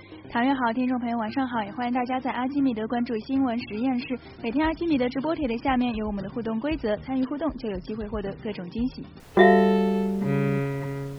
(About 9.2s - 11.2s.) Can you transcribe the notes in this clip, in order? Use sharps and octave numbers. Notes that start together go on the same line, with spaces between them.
G3 F#4 A4 E5 F5
C#3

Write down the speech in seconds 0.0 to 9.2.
唐月好，听众朋友晚上好，也欢迎大家在阿基米德关注新闻实验室。每天阿基米德直播帖的下面有我们的互动规则，参与互动就有机会获得各种惊喜。